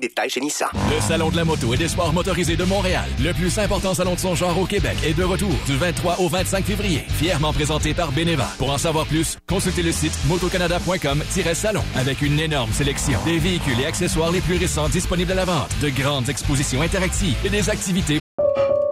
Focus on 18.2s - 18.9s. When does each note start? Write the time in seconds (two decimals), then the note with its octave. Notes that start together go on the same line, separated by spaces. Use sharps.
18.38 D5
18.43 C#5
18.57 C#5
18.69 D5